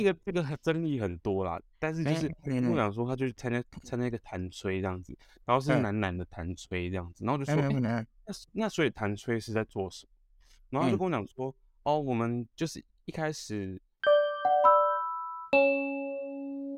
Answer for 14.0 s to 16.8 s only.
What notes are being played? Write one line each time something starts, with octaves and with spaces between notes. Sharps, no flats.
D5 G6
F#5
B5 E6
C#4 E7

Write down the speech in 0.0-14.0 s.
这个这个争议很多啦，但是就是跟我讲说，他就参加参加一个弹吹这样子，然后是男男的弹吹这样子，然后就说，那那所以弹吹是在做什么？然后他就跟我讲说，哦，我们就是一开始